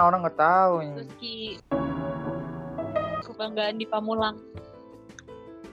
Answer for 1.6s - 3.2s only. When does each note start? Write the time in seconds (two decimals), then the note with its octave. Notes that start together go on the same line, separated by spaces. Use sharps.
1.71 D#2 C#3 E3 C#5
2.24 E2 C#3 E3
2.78 G#2 E3 E5
2.96 D#5